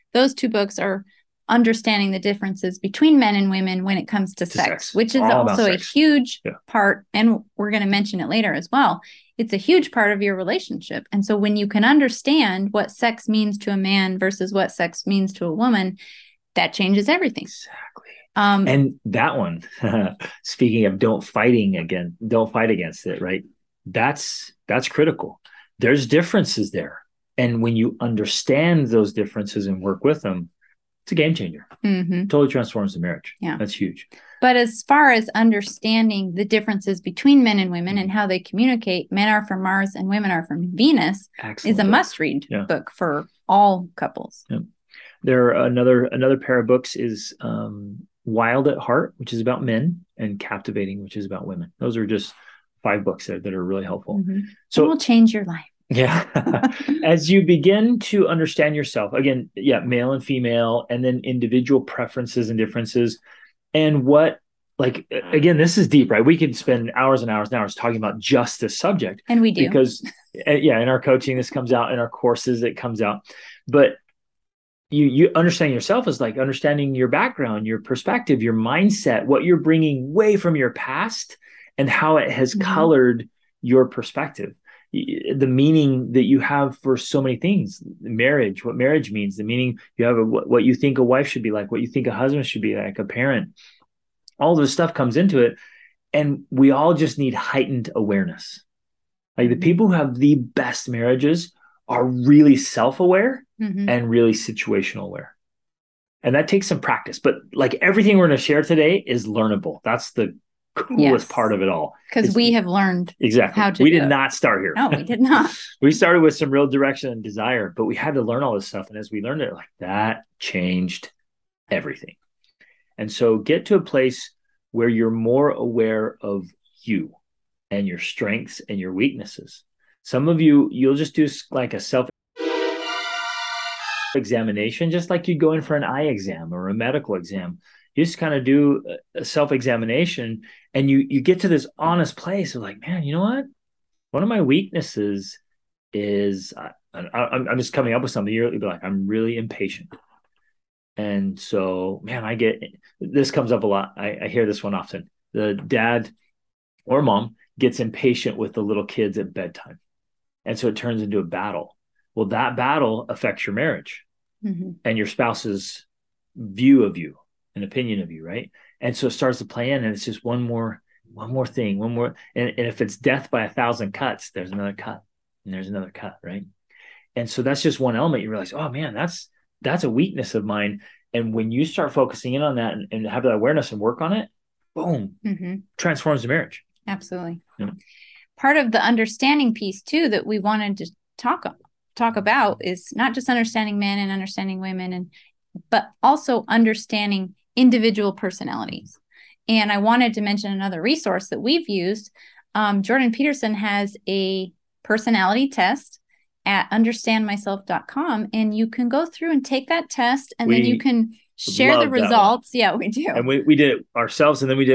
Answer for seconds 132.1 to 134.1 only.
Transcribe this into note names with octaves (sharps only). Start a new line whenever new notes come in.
D#4 E4 G4 A#4 B4
F5 A#5 B5 D6 F6 F#6
G#5 A5 D#6 E6 G6 G#6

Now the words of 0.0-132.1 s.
those two books are understanding the differences between men and women when it comes to, to sex, sex, which is All also a huge yeah. part. And we're going to mention it later as well. It's a huge part of your relationship. And so when you can understand what sex means to a man versus what sex means to a woman, that changes everything. Exactly. Um, and that one, speaking of don't fighting again, don't fight against it, right? That's that's critical. There's differences there. And when you understand those differences and work with them, it's a game changer. Mm-hmm. Totally transforms the marriage. Yeah. That's huge. But as far as understanding the differences between men and women and how they communicate, men are from Mars and women are from Venus Excellent is a must read yeah. book for all couples. Yeah. There are another another pair of books is um, Wild at Heart, which is about men, and Captivating, which is about women. Those are just five books there that are really helpful. Mm-hmm. So it will change your life. Yeah. As you begin to understand yourself, again, yeah, male and female, and then individual preferences and differences, and what, like, again, this is deep, right? We could spend hours and hours and hours talking about just this subject. And we do. Because, eh, yeah, in our coaching, this comes out, in our courses, it comes out. But you you understand yourself is like understanding your background your perspective your mindset what you're bringing way from your past and how it has mm-hmm. colored your perspective the meaning that you have for so many things marriage what marriage means the meaning you have what, what you think a wife should be like what you think a husband should be like a parent all this stuff comes into it and we all just need heightened awareness like the mm-hmm. people who have the best marriages are really self-aware mm-hmm. and really situational aware and that takes some practice but like everything we're going to share today is learnable that's the coolest yes. part of it all. Because we have learned exactly how to. We did it. not start here. No, we did not. we started with some real direction and desire, but we had to learn all this stuff. And as we learned it, like that changed everything. And so get to a place where you're more aware of you and your strengths and your weaknesses. Some of you, you'll just do like a self